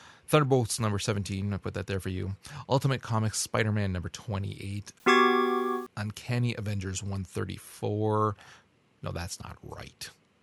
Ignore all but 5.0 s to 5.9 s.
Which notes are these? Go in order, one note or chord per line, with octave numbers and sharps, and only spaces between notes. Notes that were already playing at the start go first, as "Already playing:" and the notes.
B3 F#4 G4 C#6 D6 G#6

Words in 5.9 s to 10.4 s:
Uncanny Avengers 134. No, that's not right.